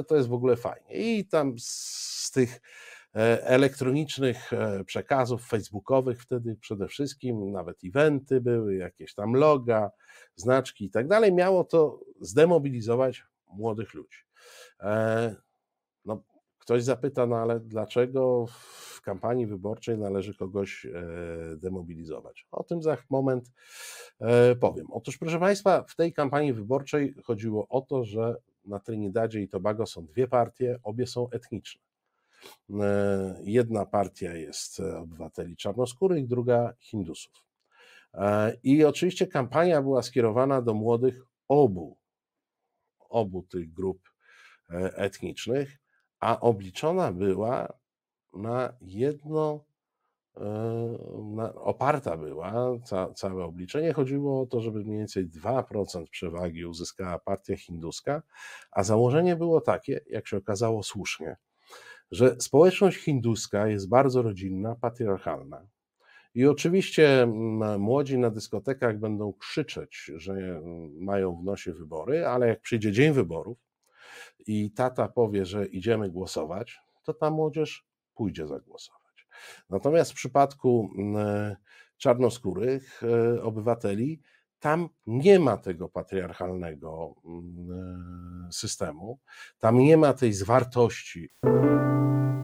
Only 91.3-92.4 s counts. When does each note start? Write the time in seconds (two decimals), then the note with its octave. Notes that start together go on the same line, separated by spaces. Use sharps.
91.43 C3 B3 A4
91.63 D4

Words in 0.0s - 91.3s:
to jest w ogóle fajnie. I tam z tych e, elektronicznych e, przekazów facebookowych wtedy przede wszystkim, nawet eventy były, jakieś tam loga, znaczki i tak dalej, miało to zdemobilizować młodych ludzi. E, no, ktoś zapyta, no ale dlaczego w kampanii wyborczej należy kogoś demobilizować. O tym za moment powiem. Otóż, proszę Państwa, w tej kampanii wyborczej chodziło o to, że na Trinidadzie i Tobago są dwie partie, obie są etniczne. E, jedna partia jest obywateli czarnoskórych, druga Hindusów. I oczywiście kampania była skierowana do młodych obu, obu tych grup etnicznych, a obliczona była na jedno, e, oparta była ca, całe obliczenie. Chodziło o to, żeby mniej więcej 2% przewagi uzyskała partia hinduska, a założenie było takie, jak się okazało słusznie, że społeczność hinduska jest bardzo rodzinna, patriarchalna. I oczywiście młodzi na dyskotekach będą krzyczeć, że mają w nosie wybory, ale jak przyjdzie dzień wyborów i tata powie, że idziemy głosować, to ta młodzież pójdzie zagłosować. Natomiast w przypadku mm, czarnoskórych e, obywateli, tam nie ma tego patriarchalnego mm, systemu, tam nie ma tej zwartości